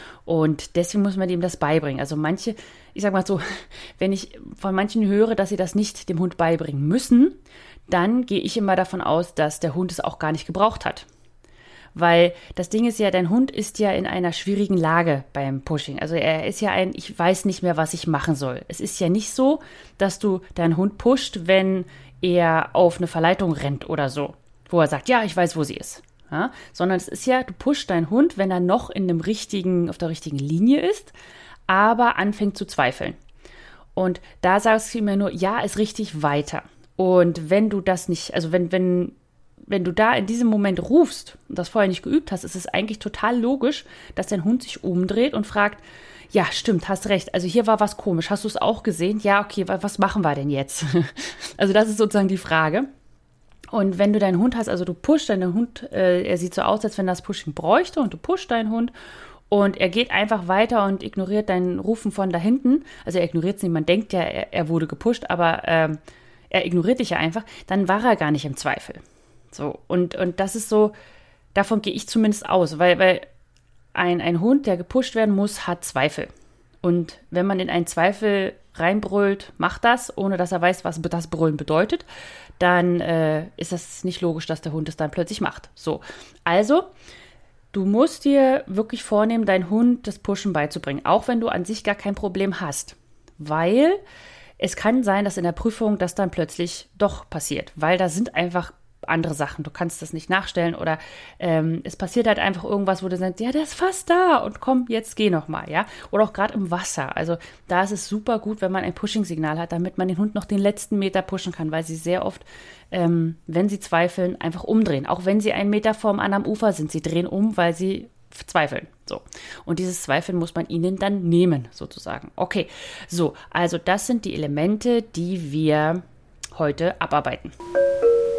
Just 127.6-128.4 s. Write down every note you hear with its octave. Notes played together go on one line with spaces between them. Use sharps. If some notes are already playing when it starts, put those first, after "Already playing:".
Already playing: F4
C#5
A#4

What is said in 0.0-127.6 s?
Und deswegen muss man ihm das beibringen. Also manche, ich sag mal so, wenn ich von manchen höre, dass sie das nicht dem Hund beibringen müssen, dann gehe ich immer davon aus, dass der Hund es auch gar nicht gebraucht hat. Weil das Ding ist ja, dein Hund ist ja in einer schwierigen Lage beim Pushing. Also er ist ja ein, ich weiß nicht mehr, was ich machen soll. Es ist ja nicht so, dass du deinen Hund pusht, wenn er auf eine Verleitung rennt oder so, wo er sagt, ja, ich weiß, wo sie ist. Ja? Sondern es ist ja, du pushst deinen Hund, wenn er noch in dem richtigen, auf der richtigen Linie ist, aber anfängt zu zweifeln. Und da sagst du ihm nur, ja, ist richtig weiter. Und wenn du das nicht, also wenn, wenn wenn du da in diesem Moment rufst und das vorher nicht geübt hast, ist es eigentlich total logisch, dass dein Hund sich umdreht und fragt, ja, stimmt, hast recht. Also hier war was komisch. Hast du es auch gesehen? Ja, okay, was machen wir denn jetzt? also das ist sozusagen die Frage. Und wenn du deinen Hund hast, also du pushst deinen Hund, äh, er sieht so aus, als wenn das Pushing bräuchte und du pushst deinen Hund und er geht einfach weiter und ignoriert dein Rufen von da hinten. Also er ignoriert es nicht, man denkt ja, er, er wurde gepusht, aber äh, er ignoriert dich ja einfach, dann war er gar nicht im Zweifel. So, und, und das ist so, davon gehe ich zumindest aus, weil, weil ein, ein Hund, der gepusht werden muss, hat Zweifel. Und wenn man in einen Zweifel reinbrüllt, macht das, ohne dass er weiß, was das Brüllen bedeutet, dann äh, ist das nicht logisch, dass der Hund es dann plötzlich macht. So, also du musst dir wirklich vornehmen, deinen Hund das Pushen beizubringen, auch wenn du an sich gar kein Problem hast, weil es kann sein, dass in der Prüfung das dann plötzlich doch passiert, weil da sind einfach andere Sachen. Du kannst das nicht nachstellen oder ähm, es passiert halt einfach irgendwas, wo du sagst, ja, der ist fast da und komm, jetzt geh noch mal, ja. Oder auch gerade im Wasser. Also da ist es super gut, wenn man ein Pushing-Signal hat, damit man den Hund noch den letzten Meter pushen kann, weil sie sehr oft, ähm, wenn sie zweifeln, einfach umdrehen. Auch wenn sie einen Meter vorm anderen Ufer sind, sie drehen um, weil sie zweifeln. So. Und dieses Zweifeln muss man ihnen dann nehmen, sozusagen. Okay. So. Also das sind die Elemente, die wir heute abarbeiten.